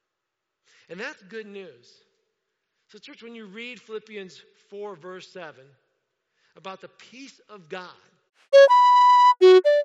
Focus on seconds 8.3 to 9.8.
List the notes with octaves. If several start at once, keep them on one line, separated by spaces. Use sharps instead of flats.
C#5
B5
F#4
D5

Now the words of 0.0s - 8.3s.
And that's good news. So, church, when you read Philippians 4, verse 7, about the peace of God.